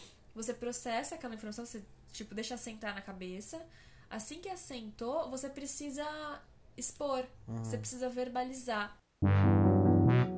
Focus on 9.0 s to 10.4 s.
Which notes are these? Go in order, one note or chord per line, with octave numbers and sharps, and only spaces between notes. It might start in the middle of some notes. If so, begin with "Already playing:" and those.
G2 D3
E2
F#3
E2
B2 F#3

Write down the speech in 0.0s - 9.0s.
você processa aquela informação, você tipo deixa assentar na cabeça. Assim que assentou, você precisa expor, você precisa verbalizar.